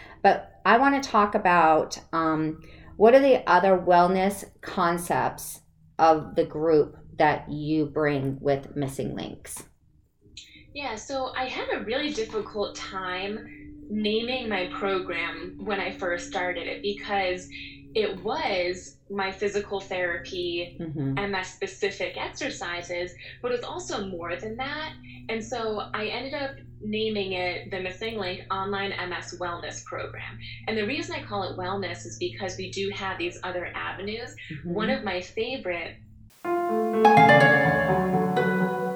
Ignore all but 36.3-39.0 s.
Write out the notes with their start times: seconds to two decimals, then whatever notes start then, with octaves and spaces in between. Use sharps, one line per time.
36.44 F4
36.69 A3
36.93 A3
37.05 G#5
37.17 C#3 F5
37.29 D5
37.40 D3 C#5
37.65 D2
37.88 F#3
38.13 D3
38.36 F#3 B4
38.61 F#3